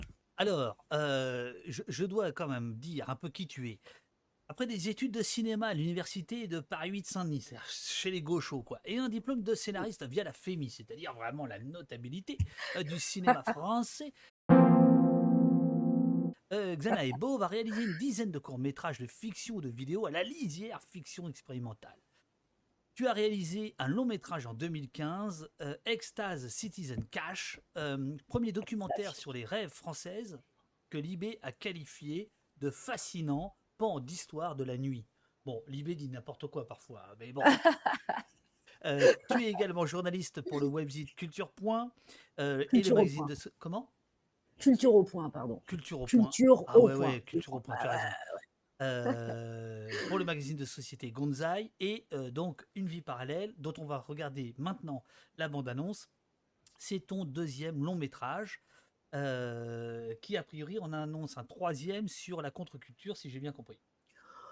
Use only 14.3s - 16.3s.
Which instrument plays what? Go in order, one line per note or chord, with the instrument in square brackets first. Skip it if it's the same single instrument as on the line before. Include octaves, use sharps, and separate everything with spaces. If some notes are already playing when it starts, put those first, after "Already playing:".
[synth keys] E3 F3 A#3 C4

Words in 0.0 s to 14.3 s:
Alors, je, je, dois quand même dire un peu qui tu es. Après des études de cinéma à l'université de Paris 8 Saint-Denis, chez les gauchos, quoi, et un diplôme de scénariste via la FEMI, c'est-à-dire vraiment la notabilité euh, du cinéma français,